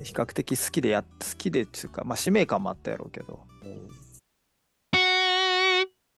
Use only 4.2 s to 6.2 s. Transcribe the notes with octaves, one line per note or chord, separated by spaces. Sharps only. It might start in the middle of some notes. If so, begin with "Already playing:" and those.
F#4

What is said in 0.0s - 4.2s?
比較的好きでやっ、好きでっていうか、まあ使命感もあったやろうけど、うん。